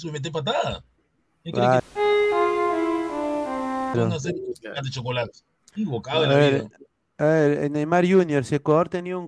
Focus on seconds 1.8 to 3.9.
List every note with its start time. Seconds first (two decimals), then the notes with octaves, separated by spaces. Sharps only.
1.97 G#4
2.34 F4
2.72 E4
3.11 D4
3.48 C4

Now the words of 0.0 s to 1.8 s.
su MT patada. ¿Qué claro.